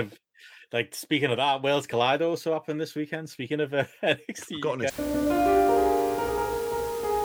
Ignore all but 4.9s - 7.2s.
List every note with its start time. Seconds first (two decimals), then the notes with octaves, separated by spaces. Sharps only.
4.98 D4
5.14 D4
5.30 F4
5.46 G4
5.69 A#4
5.76 G#4
6.18 A#4
6.28 G#4
6.38 A#4
6.72 A#4
7.03 G#4